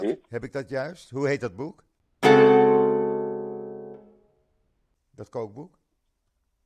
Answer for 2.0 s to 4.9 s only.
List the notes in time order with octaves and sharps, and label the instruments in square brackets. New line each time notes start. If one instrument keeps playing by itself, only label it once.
[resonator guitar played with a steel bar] C#3 G#3 C4 F#4 A4 F#5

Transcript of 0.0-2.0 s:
Mhm. Heb ik dat juist? Hoe heet dat boek?